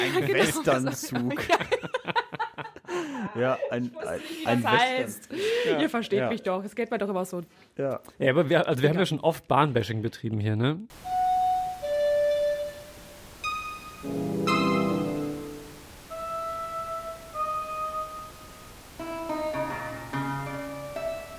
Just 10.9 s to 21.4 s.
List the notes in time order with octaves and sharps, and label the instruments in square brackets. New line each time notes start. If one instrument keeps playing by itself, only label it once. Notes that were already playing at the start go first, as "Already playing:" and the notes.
[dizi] F#5
D5
[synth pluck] D#6
[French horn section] A#2 E3 G3 [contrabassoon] C#3
[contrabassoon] C2 [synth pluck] C6 D#6 E6
[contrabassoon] D3
[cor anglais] E5
D#5
[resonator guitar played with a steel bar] E4
D#4
C#3
A#2
C#3
D5
E5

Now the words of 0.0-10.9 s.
Ein Westernzug. ja, ein, ein, ein das heißt. Ihr versteht Ja. mich doch. Es geht mir doch immer so. Ja. Ja, aber wir, also wir haben ja schon oft Bahnbashing betrieben hier, ne?